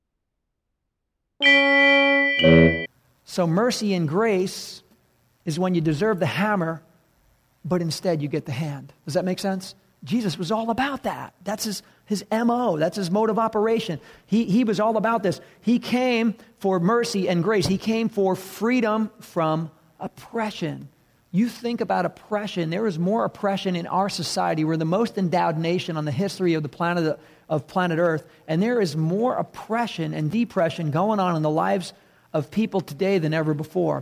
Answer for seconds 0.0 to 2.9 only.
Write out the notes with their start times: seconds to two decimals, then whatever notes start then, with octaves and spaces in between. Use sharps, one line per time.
1.42 C#4 B6 D7 G7
2.39 E2 C#5 F#7